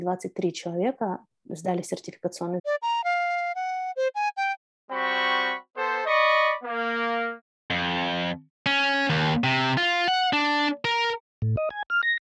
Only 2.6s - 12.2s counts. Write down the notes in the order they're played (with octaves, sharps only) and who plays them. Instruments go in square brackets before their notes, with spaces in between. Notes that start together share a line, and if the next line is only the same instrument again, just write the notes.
[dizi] D5
A#5
F5
F#5
C5
G#5
G5
[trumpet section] G3 C4 F#4 B5 C#6
B3 A4 C5
D5 D#5 B5 C#6
A#3
[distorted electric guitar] F2
C#4
D#2
C3
F4
F#5
D4
A#4
[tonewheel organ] A2
D#5
G#5
F6
A#6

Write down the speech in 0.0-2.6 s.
23 человека сдали сертификационный